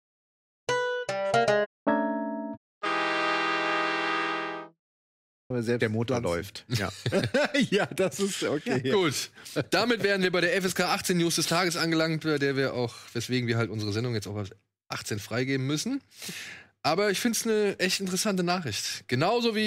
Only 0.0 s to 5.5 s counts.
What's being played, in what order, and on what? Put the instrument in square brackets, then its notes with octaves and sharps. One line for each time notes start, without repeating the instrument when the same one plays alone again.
[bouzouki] B4
G3
A#3
G#3
[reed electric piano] A3 C#4 D4 E5 A#5 G#6
[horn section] E3 G#3 D#4 G4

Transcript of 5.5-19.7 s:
mehr selbst der Motor pflanzen. läuft. Ja. ja, das ist okay. Ja. Gut, damit wären wir bei der FSK 18 News des Tages angelangt, bei der wir auch, weswegen wir halt unsere Sendung jetzt auch auf 18 freigeben müssen. Aber ich finde es eine echt interessante Nachricht. Genauso wie